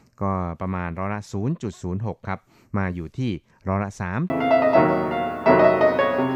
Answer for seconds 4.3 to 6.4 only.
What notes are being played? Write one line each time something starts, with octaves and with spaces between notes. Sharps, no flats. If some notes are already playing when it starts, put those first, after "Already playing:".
Already playing: F2 C#3 E3 E5
F5
E5
D#5
D#2 D#3 F#3 E5
F5
F2 C3 D#3 F#3 E5
D#5
E5
D#5
C#5
C3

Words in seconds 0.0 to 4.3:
ก็ประมาณร้อยละ 0.06 ครับ มาอยู่ที่ร้อยละ